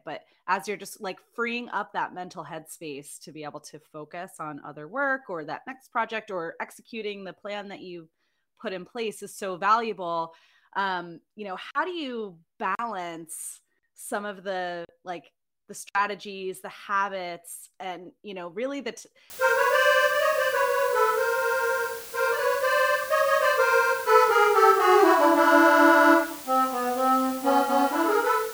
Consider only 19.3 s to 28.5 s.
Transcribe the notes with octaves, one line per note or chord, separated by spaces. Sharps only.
A#4 C5
B4 C#5
C5 D5
D5
C#5 D#5
C5 D5
B4 C#5
B4 C#5
A4 B4
A#4 C5
A#4 C5
D5
B4 C#5
C5 D5
C#5 D#5
C#5 D#5
C5 D5
A#4 C5
A4 B4
G#4 A#4
G4 A4
F#4 G#4
G4
E4 F#4
D4 E4
D4 E4
C4
B3
C4
B3 C#4
B3 C#4
D4 E4
A4
G#4 A#4
A4 B4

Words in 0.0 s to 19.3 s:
But as you're just like freeing up that mental headspace to be able to focus on other work or that next project or executing the plan that you put in place is so valuable. Um, you know, how do you balance some of the like the strategies, the habits, and you know, really the t-